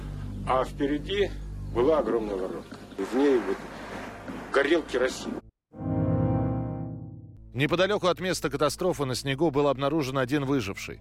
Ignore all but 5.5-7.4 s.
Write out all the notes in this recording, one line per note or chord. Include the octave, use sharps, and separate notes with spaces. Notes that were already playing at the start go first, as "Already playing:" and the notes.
C2 G2 A#2 D#3 E3 C4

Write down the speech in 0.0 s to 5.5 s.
а впереди была огромная воронка. В ней вот горел керосин.